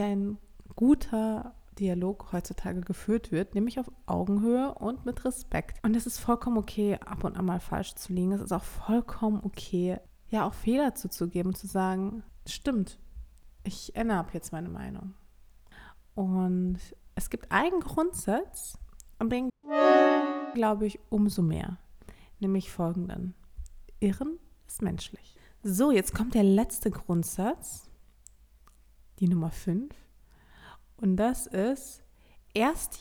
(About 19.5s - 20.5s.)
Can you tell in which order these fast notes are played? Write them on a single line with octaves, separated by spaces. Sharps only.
D4 D#5 C#5 F#4 C#4